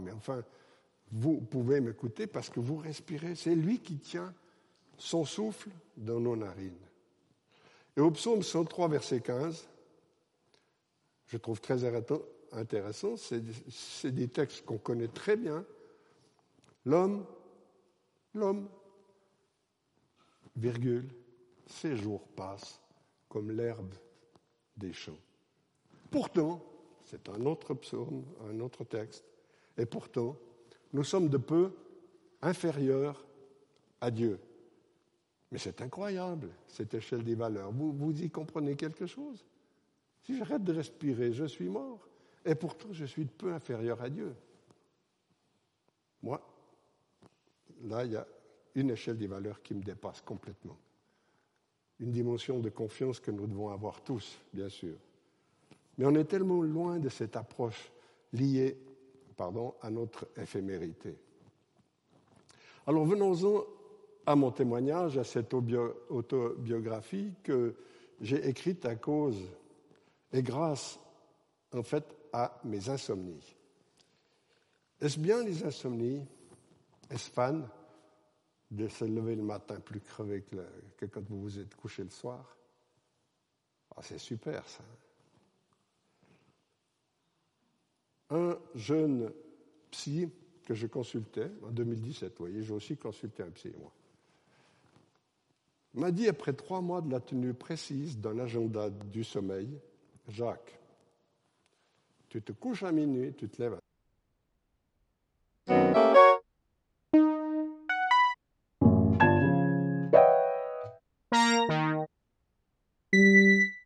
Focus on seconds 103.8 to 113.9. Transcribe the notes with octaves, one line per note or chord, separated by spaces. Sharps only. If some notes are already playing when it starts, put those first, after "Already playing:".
F#2 D#3 F#3 B3 C4
A3 A#3 C#4 G4 E5
F#4 A#4 C#5
D#4
F#5
B5
A1 F#2
G1 F4 D5 A5 G#6 E7
C#3 F3
B4 C#5 D#5 E5 F#5 G5
A#3 A#5 A#6
D#3
G3 B6